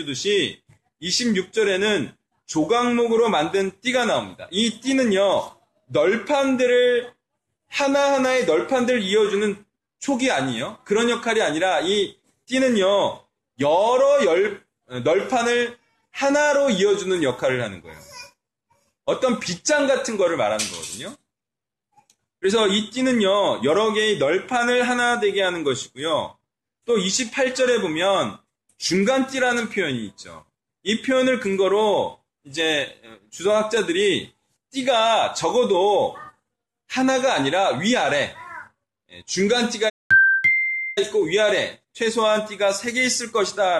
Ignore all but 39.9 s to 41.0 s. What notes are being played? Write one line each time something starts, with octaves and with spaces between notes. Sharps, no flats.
G6
C7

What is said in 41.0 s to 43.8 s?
있고 위아래 최소한 띠가 3개 있을 것이다